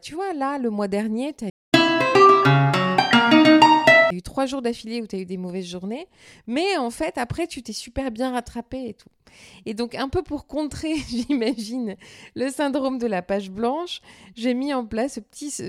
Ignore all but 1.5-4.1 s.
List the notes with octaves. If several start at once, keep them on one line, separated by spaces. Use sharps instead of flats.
E4
C5
G4
E4
C#3
F#3
G5
A#3
D#4
D#4
A#5
E5